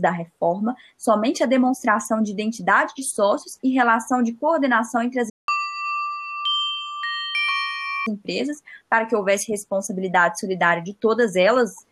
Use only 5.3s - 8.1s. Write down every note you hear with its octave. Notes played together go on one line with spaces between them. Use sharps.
D6
G7
A#6
D7
C#6